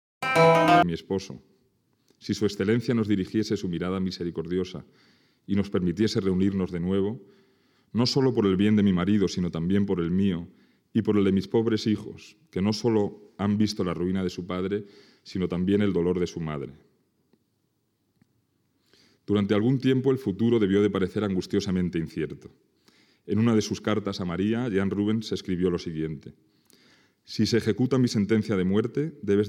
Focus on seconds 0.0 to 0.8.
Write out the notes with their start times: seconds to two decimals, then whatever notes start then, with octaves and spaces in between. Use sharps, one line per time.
0.22 C4
0.35 E3
0.55 D#4
0.68 F3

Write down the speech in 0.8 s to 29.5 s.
mi esposo. Si Su Excelencia nos dirigiese su mirada misericordiosa y nos permitiese reunirnos de nuevo, no solo por el bien de mi marido, sino también por el mío y por el de mis pobres hijos, que no solo han visto la ruina de su padre, sino también el dolor de su madre. Durante algún tiempo el futuro debió de parecer angustiosamente incierto. En una de sus cartas a María, Jan Rubens escribió lo siguiente. Si se ejecuta mi sentencia de muerte, debes